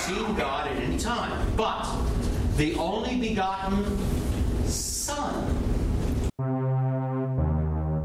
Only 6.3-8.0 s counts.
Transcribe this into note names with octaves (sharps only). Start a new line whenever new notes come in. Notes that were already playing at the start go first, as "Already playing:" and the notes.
C3
D#2